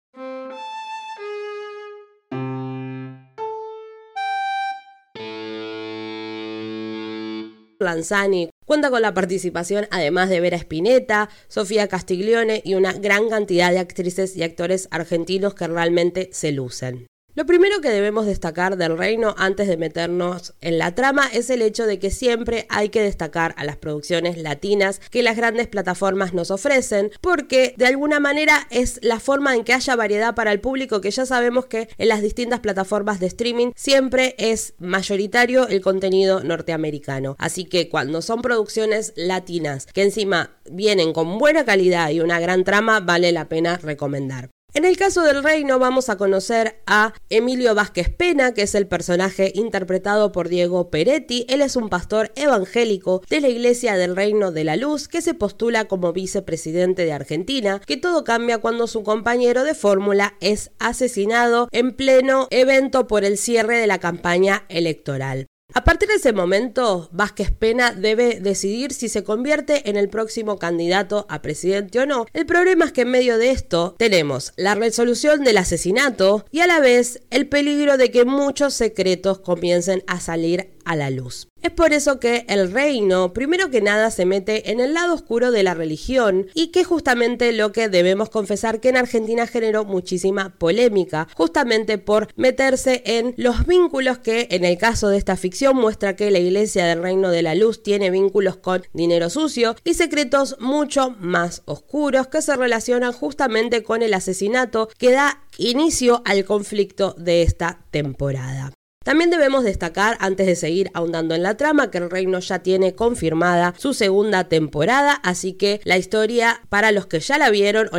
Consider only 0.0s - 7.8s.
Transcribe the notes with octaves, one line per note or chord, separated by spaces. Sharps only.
C4
A5
G#4
C3
A4
G5
E4 A4